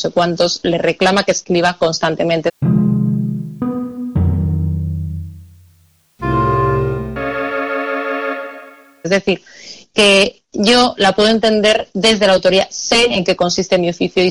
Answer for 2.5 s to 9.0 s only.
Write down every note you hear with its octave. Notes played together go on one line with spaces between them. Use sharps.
C3 D#3 F3 G#3
B3
F2 D#3 F#3
C2 A2 F4
C#4 A4 C#5 D#5 F5